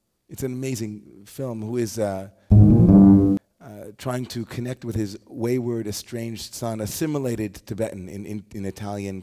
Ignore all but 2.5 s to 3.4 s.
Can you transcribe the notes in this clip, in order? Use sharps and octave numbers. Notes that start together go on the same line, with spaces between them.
G#2
D#3
A#2
F3
G2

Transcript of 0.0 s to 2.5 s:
it's an amazing film, who is uh,